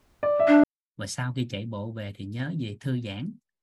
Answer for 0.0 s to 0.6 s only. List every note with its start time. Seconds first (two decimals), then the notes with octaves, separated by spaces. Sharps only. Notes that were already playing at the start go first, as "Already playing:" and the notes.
0.23 D5
0.39 E5
0.48 D4